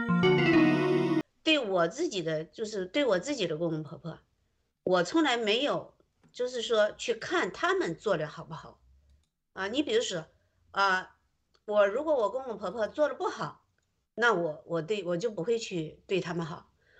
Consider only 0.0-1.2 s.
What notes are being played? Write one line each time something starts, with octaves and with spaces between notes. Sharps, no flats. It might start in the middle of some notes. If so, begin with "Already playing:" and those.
Already playing: A#3
F3
D3 F#4
B3 F4
E4
F#3 D#4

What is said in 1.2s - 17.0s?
对我自己的就是对我自己的公公婆婆，我从来没有就是说去看他们做的好不好，啊，你比如说啊，我如果我公公婆婆做的不好，那我我对我就不会去对他们好，